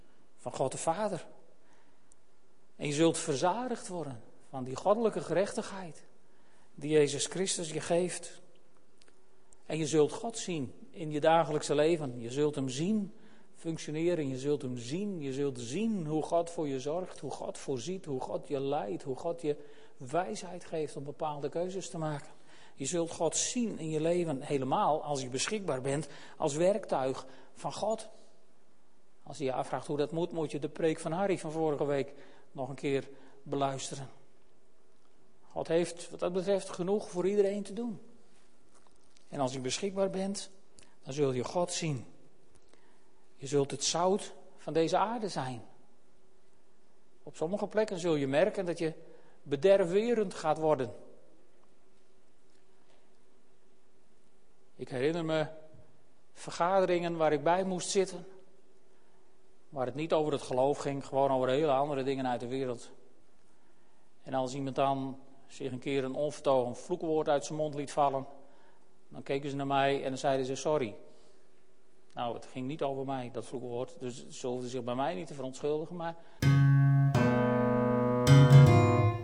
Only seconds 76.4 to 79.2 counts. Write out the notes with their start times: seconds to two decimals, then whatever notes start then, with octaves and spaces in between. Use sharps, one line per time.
76.42 C#3
77.14 B2 A3
78.27 C#3
78.50 E2 C#3 A#3
78.66 G#2 F4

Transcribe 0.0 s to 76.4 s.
van God de Vader. En je zult verzadigd worden van die goddelijke gerechtigheid die Jezus Christus je geeft. En je zult God zien in je dagelijkse leven. Je zult Hem zien functioneren. Je zult Hem zien. Je zult zien hoe God voor je zorgt. Hoe God voorziet. Hoe God je leidt. Hoe God je wijsheid geeft om bepaalde keuzes te maken. Je zult God zien in je leven helemaal als je beschikbaar bent als werktuig van God. Als je je afvraagt hoe dat moet, moet je de preek van Harry van vorige week nog een keer beluisteren. God heeft wat dat betreft genoeg voor iedereen te doen. En als je beschikbaar bent, dan zul je God zien. Je zult het zout van deze aarde zijn. Op sommige plekken zul je merken dat je bederverend gaat worden. Ik herinner me vergaderingen waar ik bij moest zitten. Waar het niet over het geloof ging, gewoon over hele andere dingen uit de wereld. En als iemand dan zich een keer een onvertogen vloekwoord uit zijn mond liet vallen, dan keken ze naar mij en dan zeiden ze sorry. Nou, het ging niet over mij, dat vloekwoord. Dus ze hoefden zich bij mij niet te verontschuldigen. Maar